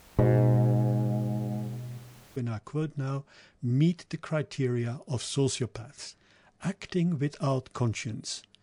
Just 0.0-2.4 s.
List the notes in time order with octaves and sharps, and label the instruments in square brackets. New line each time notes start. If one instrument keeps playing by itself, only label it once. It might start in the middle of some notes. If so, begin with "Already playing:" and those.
[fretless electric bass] G#2 [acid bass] B2